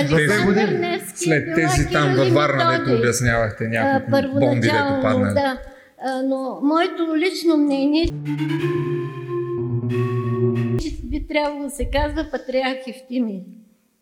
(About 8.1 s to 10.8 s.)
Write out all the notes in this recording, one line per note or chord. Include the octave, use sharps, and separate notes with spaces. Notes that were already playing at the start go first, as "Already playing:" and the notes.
Already playing: D3
D4
D#4
E4
C#3 F4
C3
B2
A#2
B2
F#4
A#2
B2
A#2
B2 F#4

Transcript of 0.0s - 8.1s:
тези, след тези там във Варна, дето обяснявахте няколко бомби, дето паднали. Да. Но моето лично мнение е,